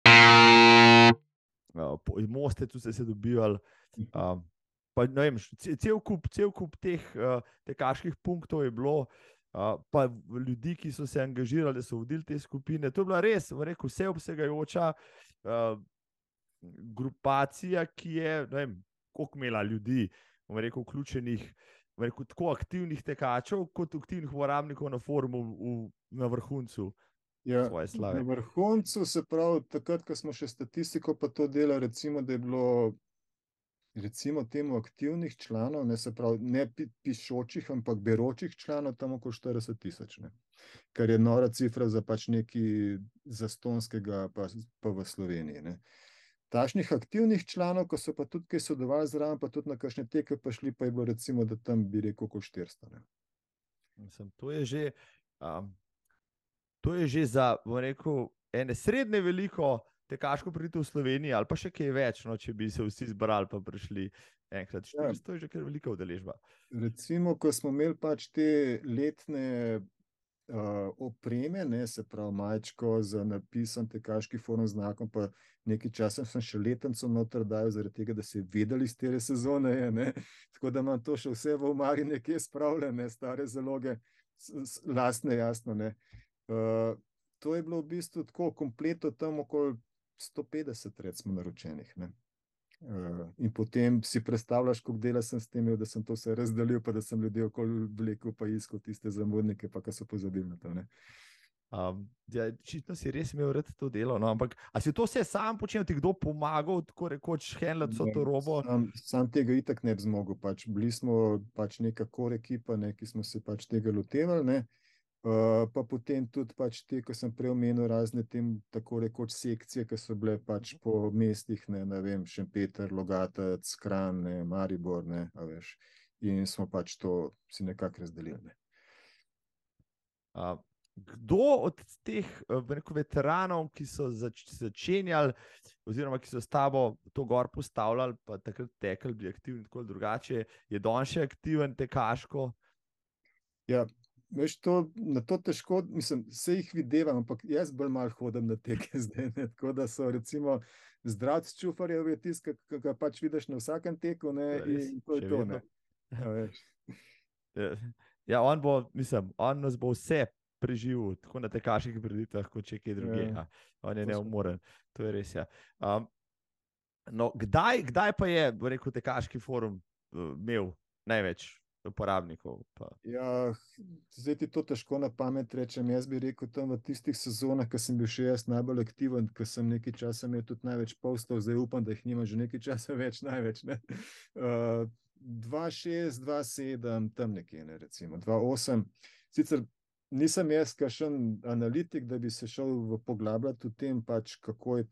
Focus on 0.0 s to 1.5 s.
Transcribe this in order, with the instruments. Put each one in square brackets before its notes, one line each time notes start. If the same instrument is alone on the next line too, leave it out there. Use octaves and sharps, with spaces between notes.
[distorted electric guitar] A#2